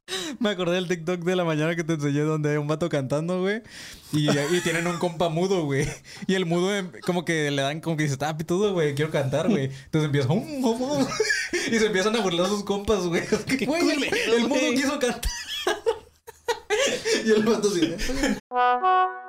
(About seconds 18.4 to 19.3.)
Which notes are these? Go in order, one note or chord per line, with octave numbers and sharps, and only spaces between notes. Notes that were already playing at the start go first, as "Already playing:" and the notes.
B3
F#4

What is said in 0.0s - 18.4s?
Me acordé del TikTok de la mañana que te enseñé donde hay un vato cantando, güey. Y, y tienen un compa mudo, güey. Y el mudo em, como que le dan como que dice, está pitudo, güey, quiero cantar, güey. Entonces empieza, "Um, um, um", y se empiezan a burlar sus compas, güey. Güey, el, culero, el mudo güey. quiso cantar. y el vato así,